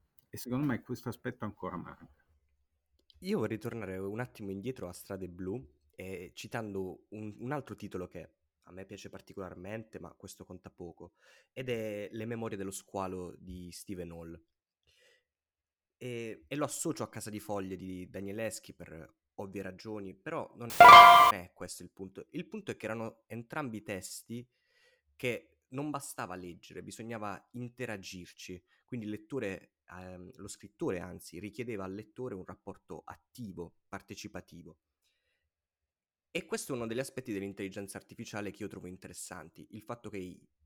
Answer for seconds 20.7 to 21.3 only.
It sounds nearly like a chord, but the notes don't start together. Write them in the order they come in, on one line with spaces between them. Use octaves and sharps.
F5 B5 D6 C6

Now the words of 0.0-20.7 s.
E secondo me questo aspetto ancora manca. Io vorrei tornare un attimo indietro a Strade Blu, eh, citando un, un altro titolo che a me piace particolarmente, ma questo conta poco, ed è Le memorie dello squalo di Steven Hall. E, e, lo associo a Casa di Foglie di Danieleschi per ovvie ragioni, però non